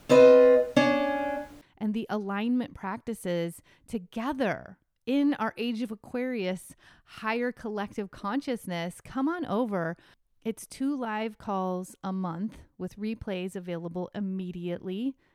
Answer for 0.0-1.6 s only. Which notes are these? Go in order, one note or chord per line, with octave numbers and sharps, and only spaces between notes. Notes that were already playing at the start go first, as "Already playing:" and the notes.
C4 F4 B4 D#5
C#4 D4 D5